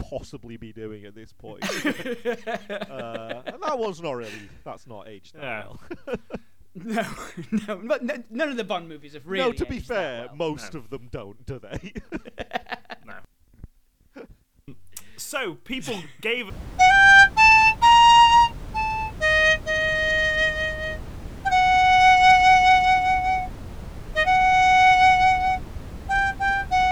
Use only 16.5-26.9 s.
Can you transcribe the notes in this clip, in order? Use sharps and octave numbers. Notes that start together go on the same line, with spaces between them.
F#5
G5
A5
A#5
A5
D#5
D#5
G5
F#5
D#5
F#5
G5
G5
F#5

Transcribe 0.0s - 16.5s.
possibly be doing at this point. uh, and that was not really, that's not aged that Yeah. well. No, no, but no, none of the Bond movies have really. no, to be fair, well. most No. of them don't, do they? So people gave